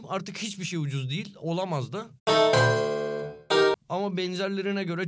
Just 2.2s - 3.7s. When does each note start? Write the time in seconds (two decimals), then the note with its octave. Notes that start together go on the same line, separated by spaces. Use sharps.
2.27 A3 D#4 A4
2.53 D2 C5 G5 B5
3.50 D#4 G4 A#4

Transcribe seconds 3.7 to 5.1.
Ama benzerlerine göre